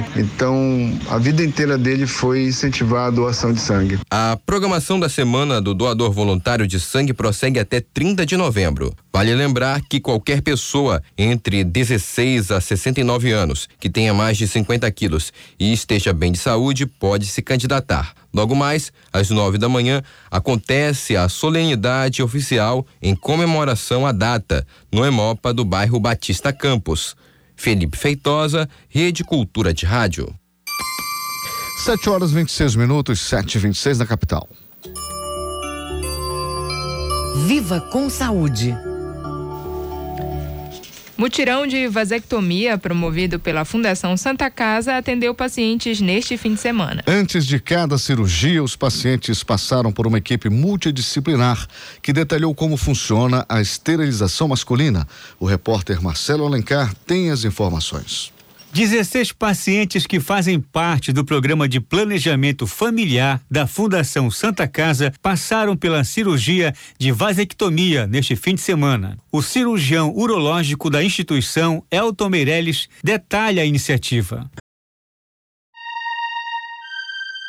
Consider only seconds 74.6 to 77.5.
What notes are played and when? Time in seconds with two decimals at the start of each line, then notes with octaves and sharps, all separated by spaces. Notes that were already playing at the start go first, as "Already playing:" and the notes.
75.73 A#5
76.80 G6